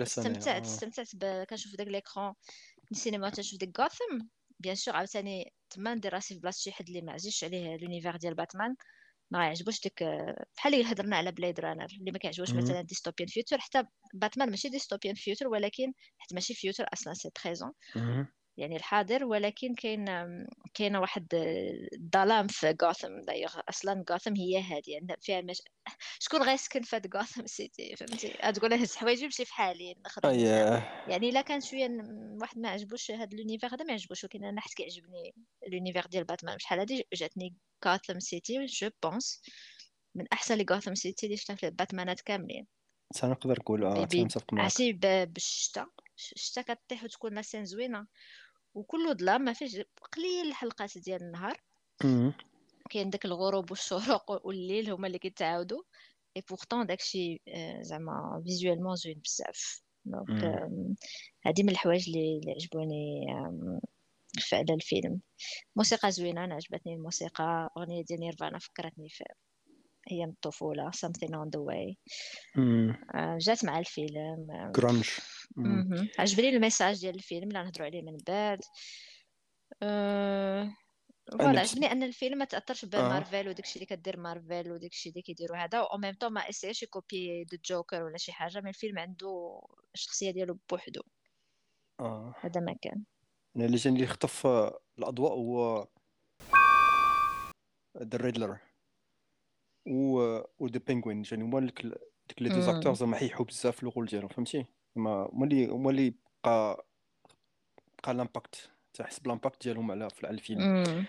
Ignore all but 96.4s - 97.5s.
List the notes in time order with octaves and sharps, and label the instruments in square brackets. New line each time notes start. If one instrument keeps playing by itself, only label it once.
[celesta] C#6 G6 D#7 [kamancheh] D6